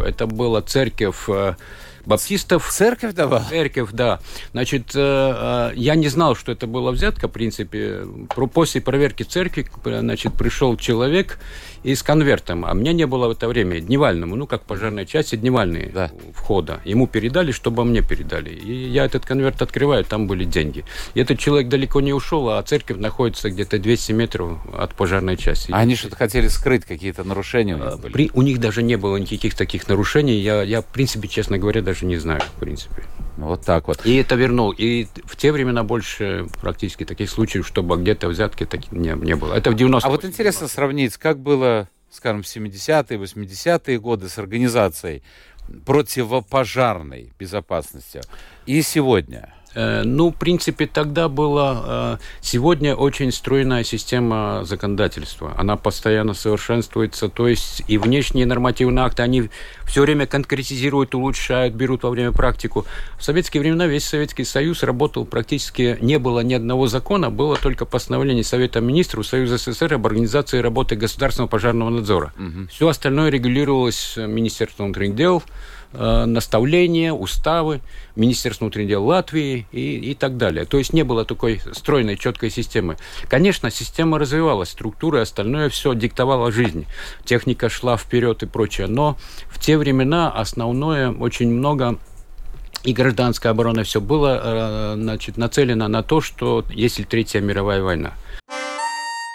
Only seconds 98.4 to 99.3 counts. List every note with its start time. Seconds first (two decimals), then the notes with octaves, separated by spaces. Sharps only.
98.51 C4 D4
98.78 A#5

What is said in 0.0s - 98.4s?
Это была церковь э, баптистов. Церковь давал? Церковь, да. Значит, э, э, я не знал, что это была взятка, в принципе. После проверки церкви, значит, пришел человек и с конвертом. А меня не было в это время дневальному, ну, как пожарной части, дневальные да. входа. Ему передали, чтобы мне передали. И я этот конверт открываю, там были деньги. И этот человек далеко не ушел, а церковь находится где-то 200 метров от пожарной части. А они что-то хотели скрыть, какие-то нарушения у них а, были? При, у них даже не было никаких таких нарушений. Я, я, в принципе, честно говоря, даже не знаю, в принципе. Вот так вот. И это вернул. И в те времена больше практически таких случаев, чтобы где-то взятки так не, не было. Это в 90 А вот интересно сравнить, как было, скажем, в 70-е, 80-е годы с организацией противопожарной безопасности и сегодня– ну, в принципе, тогда была... Э, сегодня очень стройная система законодательства. Она постоянно совершенствуется. То есть и внешние нормативные акты, они все время конкретизируют, улучшают, берут во время практику. В советские времена весь Советский Союз работал практически... Не было ни одного закона, было только постановление Совета Министров Союза СССР об организации работы государственного пожарного надзора. Угу. Все остальное регулировалось Министерством внутренних дел, Э, наставления, уставы Министерства внутренних дел Латвии и, и так далее. То есть не было такой стройной, четкой системы. Конечно, система развивалась, структура и остальное все диктовала жизнь. Техника шла вперед и прочее. Но в те времена основное очень много и гражданская оборона, все было э, значит, нацелено на то, что если Третья мировая война.